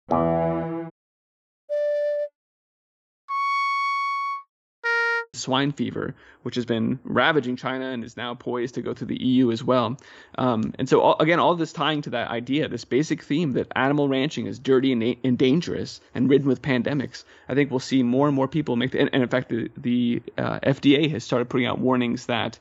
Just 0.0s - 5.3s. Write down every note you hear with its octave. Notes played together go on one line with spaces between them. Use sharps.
E2 E3
D5
C#6
A#4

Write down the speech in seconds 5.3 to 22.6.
swine fever, which has been ravaging China and is now poised to go to the EU as well. Um, and so all, again, all this tying to that idea, this basic theme that animal ranching is dirty and, and dangerous and ridden with pandemics. I think we'll see more and more people make the, and, and in fact, the, the uh, FDA has started putting out warnings that